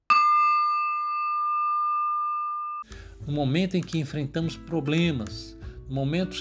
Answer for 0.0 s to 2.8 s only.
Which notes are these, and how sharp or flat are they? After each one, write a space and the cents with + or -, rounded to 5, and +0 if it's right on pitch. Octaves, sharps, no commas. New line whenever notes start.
D6 +40